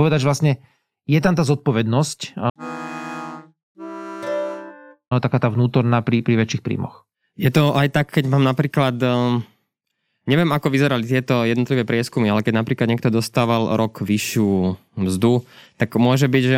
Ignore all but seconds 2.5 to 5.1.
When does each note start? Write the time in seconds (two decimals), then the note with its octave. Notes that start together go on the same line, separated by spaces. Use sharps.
2.58 D#3 E3 B3 G#5
3.78 G3 E4
4.23 D4 C5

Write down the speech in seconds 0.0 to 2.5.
povedať, že vlastne je tam tá zodpovednosť,